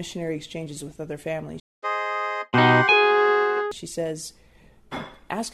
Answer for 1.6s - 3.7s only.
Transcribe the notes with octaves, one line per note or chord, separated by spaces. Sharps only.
G#4 C5 D#5
B2 D#4 G4 F#5 C6
F#4 G#4 C5 G#5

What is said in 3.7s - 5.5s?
She says, ask